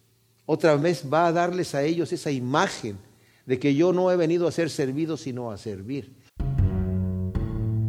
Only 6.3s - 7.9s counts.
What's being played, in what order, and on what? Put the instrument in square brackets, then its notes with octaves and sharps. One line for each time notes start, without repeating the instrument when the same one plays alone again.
[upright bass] C#3
F#2
A2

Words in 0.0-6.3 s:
otra vez va a darles a ellos esa imagen de que yo no he venido a ser servido, sino a servir,